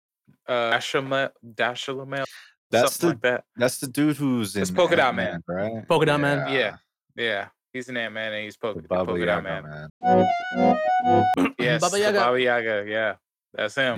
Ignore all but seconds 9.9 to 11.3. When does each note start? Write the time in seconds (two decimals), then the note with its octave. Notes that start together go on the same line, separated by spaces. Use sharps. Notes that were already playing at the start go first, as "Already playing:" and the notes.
10.03 G#2 F#3 B3 F#5
10.17 F#5
10.28 F5
10.41 F#5
10.53 G#2 F#3 B3 F5
10.70 D#5
10.86 F#5
11.03 G#2 F3 B3 F#5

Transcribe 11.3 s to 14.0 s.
man. Yes, Baba Yaga. Baba Yaga. Yeah, that's him.